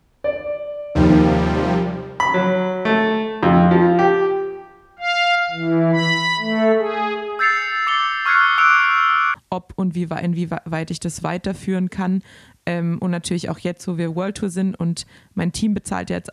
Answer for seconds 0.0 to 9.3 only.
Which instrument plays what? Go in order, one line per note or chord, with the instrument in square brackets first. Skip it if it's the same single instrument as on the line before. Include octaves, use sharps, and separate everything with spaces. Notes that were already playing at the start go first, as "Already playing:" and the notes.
[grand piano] D5
[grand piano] D#2 [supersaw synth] C3 F3 G3
[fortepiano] B5
F#3
A3
F2
F3
G4
[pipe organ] F5
E3
B5
A3
G#4
[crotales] E6 G6 A6 C7 C#7 F7
D6 A6 C7 C#7 F7 G7
C#6 F6 F#6 G#6 C7 C#7
D6 E6 F#6 C#7 D7 F7